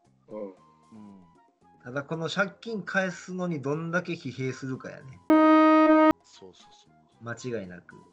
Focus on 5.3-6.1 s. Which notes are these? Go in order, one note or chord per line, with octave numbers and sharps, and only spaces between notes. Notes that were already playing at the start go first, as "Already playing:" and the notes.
Already playing: D#4
D#4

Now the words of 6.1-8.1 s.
そうそうそう間違いなく。